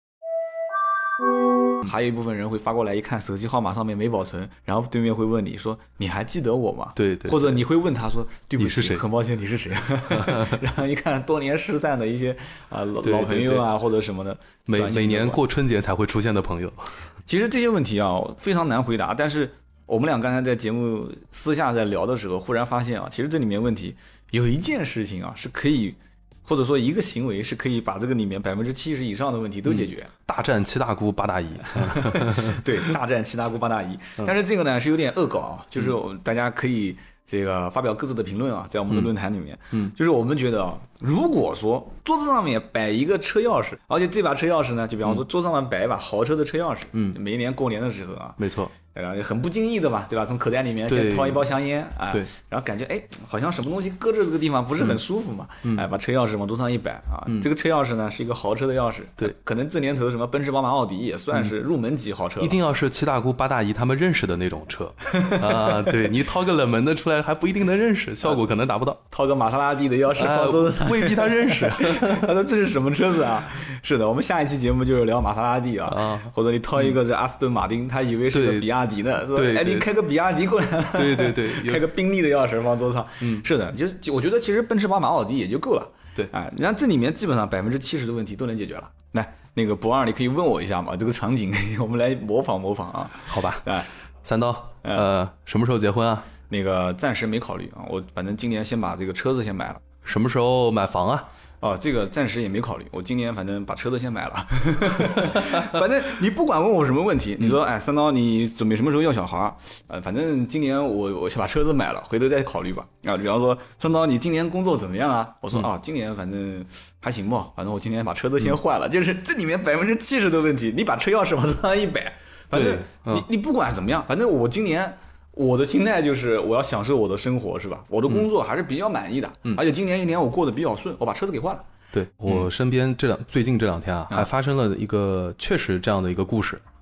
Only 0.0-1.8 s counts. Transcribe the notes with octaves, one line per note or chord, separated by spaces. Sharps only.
E5
D6 G6
B3 G4 C#6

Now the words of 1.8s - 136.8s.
还有一部分人会发过来，一看手机号码上面没保存，然后对面会问你说：“你还记得我吗？”对对。或者你会问他说：“对不起，很抱歉，你是谁？”然后一看多年失散的一些啊老老朋友啊或者什么的，每每年过春节才会出现的朋友。其实这些问题啊非常难回答，但是我们俩刚才在节目私下在聊的时候，忽然发现啊，其实这里面问题有一件事情啊是可以。或者说一个行为是可以把这个里面百分之七十以上的问题都解决。大战七大姑八大姨，对，大战七大姑八大姨。但是这个呢是有点恶搞啊，就是大家可以这个发表各自的评论啊，在我们的论坛里面。嗯，就是我们觉得啊，如果说桌子上面摆一个车钥匙，而且这把车钥匙呢，就比方说桌上面摆一把豪车的车钥匙，嗯，每一年过年的时候啊，没错。然后很不经意的嘛，对吧？从口袋里面先掏一包香烟啊，然后感觉哎，好像什么东西搁着这个地方不是很舒服嘛，哎，把车钥匙往桌上一摆啊，这个车钥匙呢是一个豪车的钥匙，对，可能这年头什么奔驰、宝马、奥迪也算是入门级豪车，一定要是七大姑八大姨他们认识的那种车。啊，对你掏个冷门的出来还不一定能认识，效果可能达不到。掏个玛莎拉蒂的钥匙放桌子上，未必他认识。他说这是什么车子啊？是的，我们下一期节目就是聊玛莎拉蒂啊，或者你掏一个这阿斯顿马丁，他以为是个比亚迪呢，是吧？哎。你开个比亚迪过来了，对对对， 开个宾利的钥匙放桌上，嗯，是的，就是我觉得其实奔驰、宝马、奥迪也就够了，对，哎，你看这里面基本上百分之七十的问题都能解决了。来，那个博二，你可以问我一下嘛，这个场景 我们来模仿模仿啊，好吧？哎，三刀，呃，什么时候结婚啊？那个暂时没考虑啊，我反正今年先把这个车子先买了。什么时候买房啊？哦，这个暂时也没考虑，我今年反正把车子先买了。反正你不管问我什么问题，你说哎，三刀，你准备什么时候要小孩儿？呃，反正今年我我先把车子买了，回头再考虑吧。啊，比方说三刀，你今年工作怎么样啊？我说啊，今年反正还行吧，反正我今年把车子先换了， 就是这里面百分之七十的问题，你把车钥匙往车上一摆，反正你你不管怎么样，反正我今年。我的心态就是我要享受我的生活，是吧？我的工作还是比较满意的，而且今年一年我过得比较顺，我把车子给换了。对我身边这两最近这两天啊，还发生了一个确实这样的一个故事。